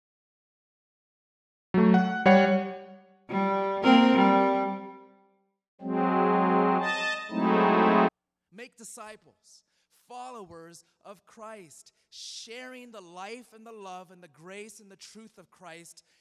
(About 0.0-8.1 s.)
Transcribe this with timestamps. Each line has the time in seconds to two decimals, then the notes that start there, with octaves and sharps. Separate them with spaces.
1.74 F#3 A3
1.94 F#5
2.26 G3 C#5 F#5 C#7
3.30 G3
3.83 A#3 C4 A#4
4.15 G3
5.81 F#3 G#3 C4
6.79 D#5 A5
7.30 F#3 G#3 A3 C4 D#4 E4